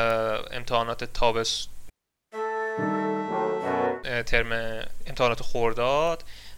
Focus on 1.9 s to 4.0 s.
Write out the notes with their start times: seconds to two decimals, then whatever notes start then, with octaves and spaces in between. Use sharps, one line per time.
2.33 A3 A4 E5
2.77 D#3 G3
3.28 D#2 A2 F#3
3.61 F#2 B2 F#4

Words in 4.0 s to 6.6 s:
ترم امتحانات خورداد